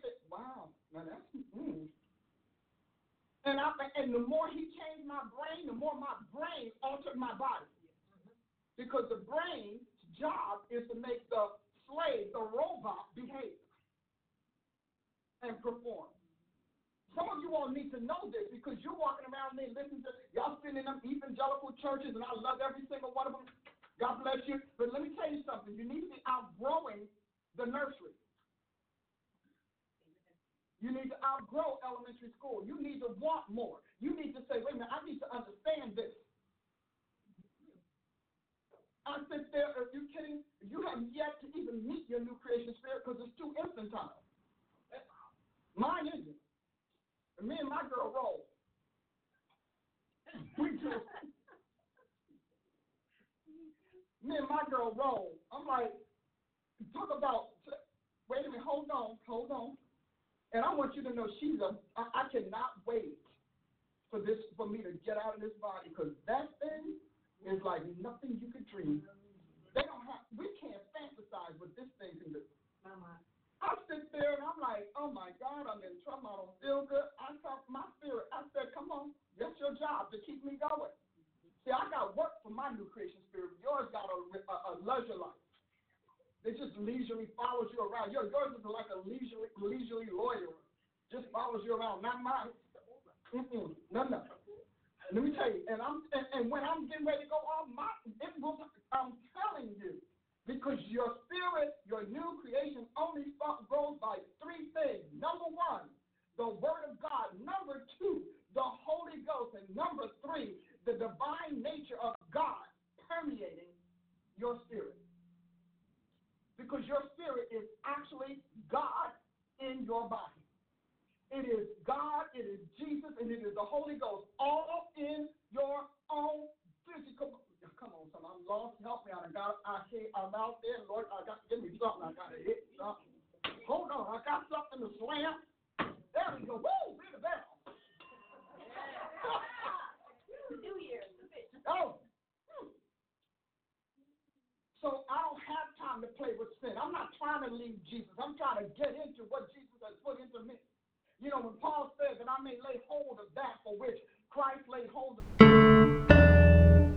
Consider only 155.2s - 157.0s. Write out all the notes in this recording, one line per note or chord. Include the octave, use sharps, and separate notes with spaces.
C#2 D3 A3
B1 E2 D4